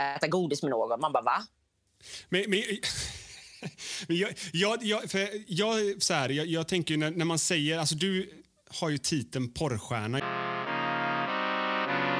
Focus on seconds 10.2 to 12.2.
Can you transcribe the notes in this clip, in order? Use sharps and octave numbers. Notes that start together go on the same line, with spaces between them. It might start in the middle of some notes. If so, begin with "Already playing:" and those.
Already playing: C3 F3 G#3
C#3 F3 A#3 D#4
G3 C4 D#4 F#4
C#3 F#3 B3 D4 F4